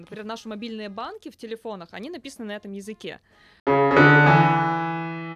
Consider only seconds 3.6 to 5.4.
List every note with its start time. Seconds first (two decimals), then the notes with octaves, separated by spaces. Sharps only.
3.67 C#3
3.91 C#3
3.96 D3
4.26 E3